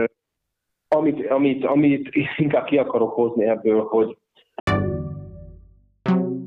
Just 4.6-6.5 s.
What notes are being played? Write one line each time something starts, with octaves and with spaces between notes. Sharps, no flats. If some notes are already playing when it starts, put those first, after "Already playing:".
G1 E2 F#4 D5
C3 F#3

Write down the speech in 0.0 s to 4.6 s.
amit, amit, amit inkább ki akarok hozni ebből, hogy